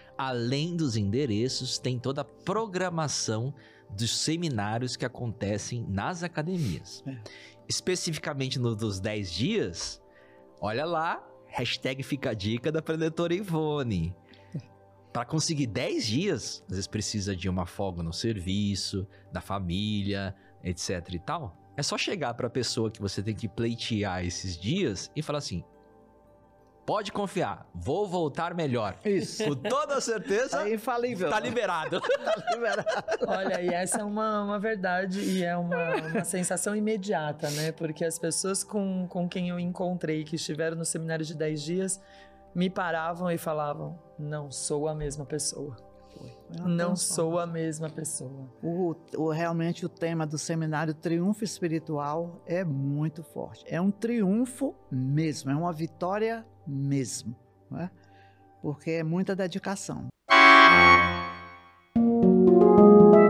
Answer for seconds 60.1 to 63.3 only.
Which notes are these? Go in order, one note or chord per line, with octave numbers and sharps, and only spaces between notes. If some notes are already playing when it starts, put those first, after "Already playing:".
C#4 E4 F#4 G4 C6 C#6
F2 C#6
A#3
F#3
F4
G#4
G#3
F3
E5